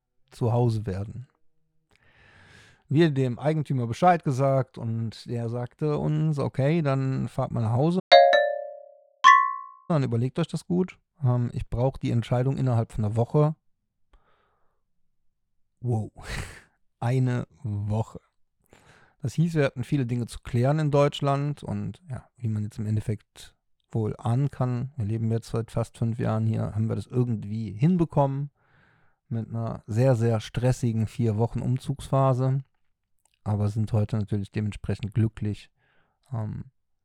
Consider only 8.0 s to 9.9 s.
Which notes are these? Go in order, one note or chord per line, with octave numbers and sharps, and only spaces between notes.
C#5 D#5 F5
D5
C6 C#6 A6 B6